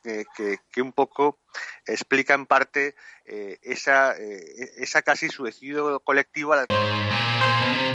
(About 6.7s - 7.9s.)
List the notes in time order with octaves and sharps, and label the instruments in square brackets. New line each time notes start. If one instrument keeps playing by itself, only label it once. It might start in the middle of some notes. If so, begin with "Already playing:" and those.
Already playing: [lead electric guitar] G#2 [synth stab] C5 C#5
[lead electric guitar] A#2
[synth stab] C5
[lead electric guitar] B2
C3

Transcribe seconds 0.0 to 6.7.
que, que, que un poco explica en parte eh, esa, eh, esa casi suicidio colectivo al